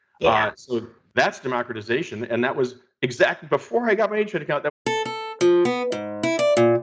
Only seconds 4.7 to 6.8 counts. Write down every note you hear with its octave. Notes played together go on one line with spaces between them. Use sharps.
A4
A4
F3
B3
G#2
E4
D5
A#2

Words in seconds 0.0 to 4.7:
Yeah. Uh, so that's democratization, and that was exactly before I got my E-Trade account, that